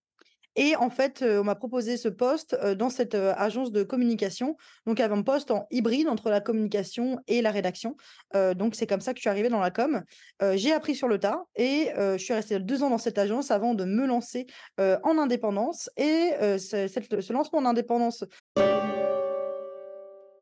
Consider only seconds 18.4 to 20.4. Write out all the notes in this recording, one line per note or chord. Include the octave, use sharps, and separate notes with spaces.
G4 C#5 D5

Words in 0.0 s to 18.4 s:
Et en fait, euh, on m'a proposé ce poste euh, dans cette euh, agence de communication, donc avait un poste en hybride entre la communication et la rédaction. donc c'est comme ça que je suis arrivée dans la com. j'ai appris sur le tas et je suis restée deux ans dans cette agence avant de me lancer en indépendance. Et ce lancement en indépendance,